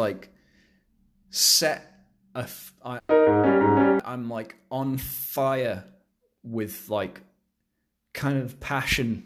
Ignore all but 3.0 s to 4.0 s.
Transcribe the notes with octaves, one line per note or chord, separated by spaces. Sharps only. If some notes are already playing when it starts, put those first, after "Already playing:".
D#4 A#4
G#2
G3 C#4
G#2
G3 C#4